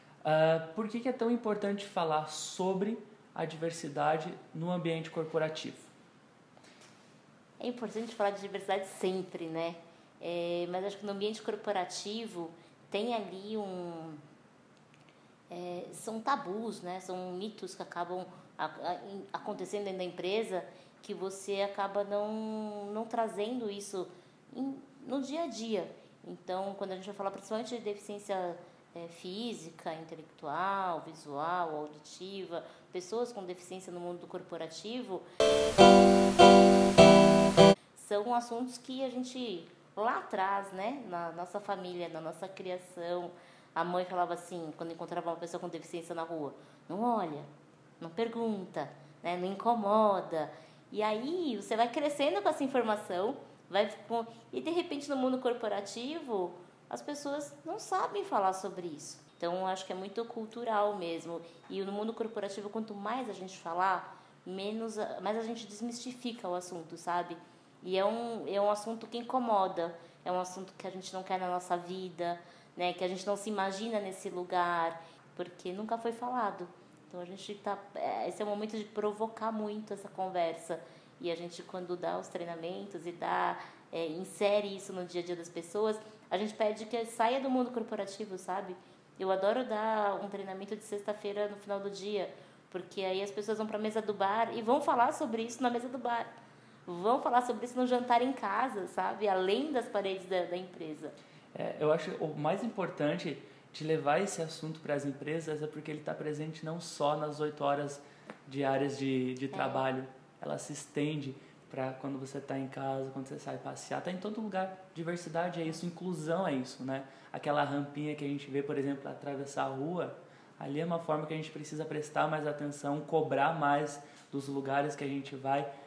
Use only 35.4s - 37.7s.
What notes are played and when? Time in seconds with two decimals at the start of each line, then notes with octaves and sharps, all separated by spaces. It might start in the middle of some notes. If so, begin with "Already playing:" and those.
Already playing: A3 D4 A4 C5
35.78 G3 B3 F4
36.39 G3 B3 F4
36.98 E3 G3 B3 E4
37.58 E3 G3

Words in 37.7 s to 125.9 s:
são assuntos que a gente lá atrás, né, na nossa família, na nossa criação, a mãe falava assim, quando encontrava uma pessoa com deficiência na rua, não olha, não pergunta, né, não incomoda. E aí você vai crescendo com essa informação, vai e de repente no mundo corporativo as pessoas não sabem falar sobre isso. Então acho que é muito cultural mesmo. E no mundo corporativo quanto mais a gente falar, menos mais a gente desmistifica o assunto, sabe? E é um, é um assunto que incomoda, é um assunto que a gente não quer na nossa vida, né? que a gente não se imagina nesse lugar, porque nunca foi falado. Então a gente tá. É, esse é o momento de provocar muito essa conversa. E a gente, quando dá os treinamentos e dá, é, insere isso no dia a dia das pessoas, a gente pede que saia do mundo corporativo, sabe? Eu adoro dar um treinamento de sexta-feira no final do dia, porque aí as pessoas vão para a mesa do bar e vão falar sobre isso na mesa do bar vão falar sobre isso no jantar em casa, sabe? Além das paredes da, da empresa. É, eu acho o mais importante de levar esse assunto para as empresas é porque ele está presente não só nas oito horas diárias de, de é. trabalho, ela se estende para quando você está em casa, quando você sai passear, está em todo lugar. Diversidade é isso, inclusão é isso, né? Aquela rampinha que a gente vê, por exemplo, atravessar a rua, ali é uma forma que a gente precisa prestar mais atenção, cobrar mais dos lugares que a gente vai